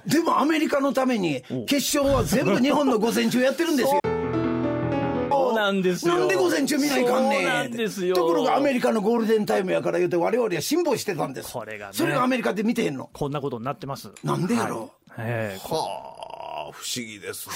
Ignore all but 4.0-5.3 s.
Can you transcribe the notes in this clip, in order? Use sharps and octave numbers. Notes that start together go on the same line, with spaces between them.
E2 A4
B2
E4
B2
B2 D4
E2
C#4
E2
B3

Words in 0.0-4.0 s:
えでもアメリカのために、決勝は全部日本の午前中やってるんですよ。